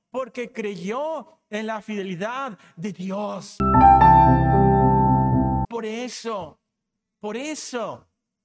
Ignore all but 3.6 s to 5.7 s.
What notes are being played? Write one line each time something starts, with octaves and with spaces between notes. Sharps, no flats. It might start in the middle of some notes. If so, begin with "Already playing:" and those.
Already playing: C2 G3 E6
C2 A5
G5
E3 A5
C3
G3
C3
C3
C2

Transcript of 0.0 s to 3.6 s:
porque creyó en la fidelidad de Dios.